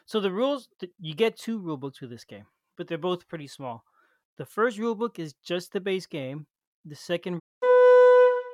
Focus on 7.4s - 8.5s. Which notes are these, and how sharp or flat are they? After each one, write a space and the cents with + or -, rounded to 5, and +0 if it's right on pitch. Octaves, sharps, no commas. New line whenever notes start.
B4 +15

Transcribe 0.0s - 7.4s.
so the rules th- you get two rule books for this game, but they're both pretty small. The first rule book is just the base game. The second